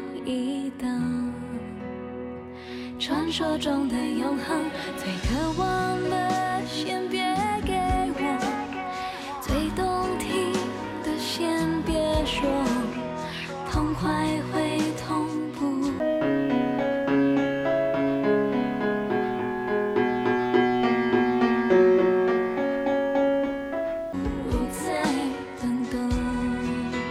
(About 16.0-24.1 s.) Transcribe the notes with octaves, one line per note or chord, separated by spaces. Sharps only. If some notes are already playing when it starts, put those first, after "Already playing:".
Already playing: B3 D#4
C#3
B3
C#4
C#3
C#4
E4
C#3
G#3
B3
G#3
B2
B2
G#3
B2
B2
B2
A#3
B2
A#3
F#3
F#3
A#3
C#4
C#4
C#4
C#4
E4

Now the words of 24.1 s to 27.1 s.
如再等等。